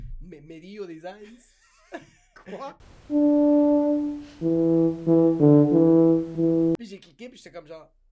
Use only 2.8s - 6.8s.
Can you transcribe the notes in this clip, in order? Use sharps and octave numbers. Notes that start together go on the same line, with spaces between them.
D4
E3
E3
D3
E3
E3